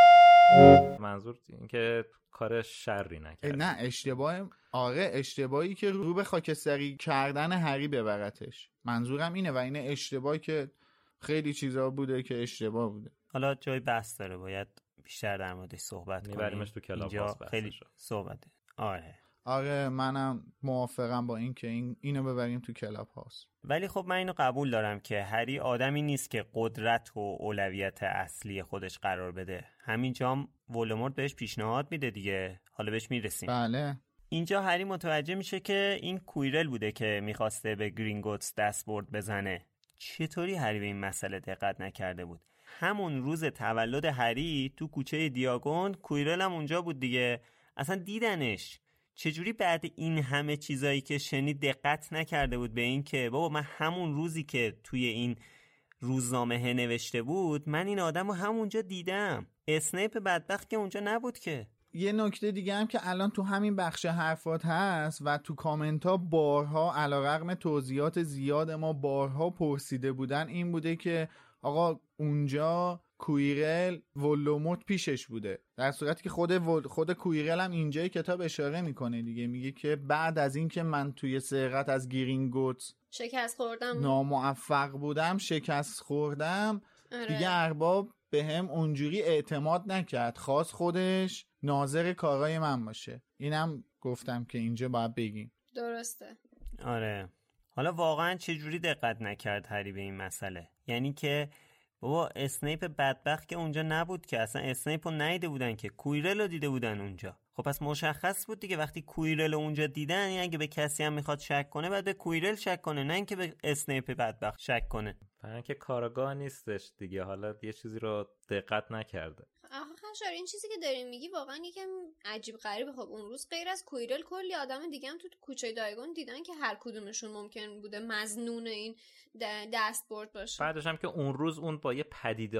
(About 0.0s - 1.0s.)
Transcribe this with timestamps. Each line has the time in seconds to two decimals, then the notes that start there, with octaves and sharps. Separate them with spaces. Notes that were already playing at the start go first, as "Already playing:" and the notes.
Already playing: F5
0.51 F#2 C#3 F#3